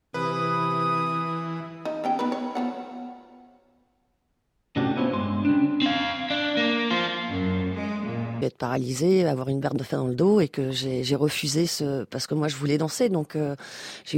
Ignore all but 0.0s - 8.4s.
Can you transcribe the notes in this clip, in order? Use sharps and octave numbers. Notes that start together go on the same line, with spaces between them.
C3 E3 B4 D#6
D#4
B3 C#4 G5
B3 D#4 B4
C#5
F3 B3 F#5
A2 C3 C#4 D4 F#4 G4
B3 E4 F4 C5 C#5
G2 G#3 C6
C#3 G3 D4
C4 F5
D4
A#3
F4 C5
F#2
G#3
A#2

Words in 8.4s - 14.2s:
être paralysée, avoir une barre de fer dans le dos et que j'ai refusé ce parce que moi je voulais danser donc euh, j'ai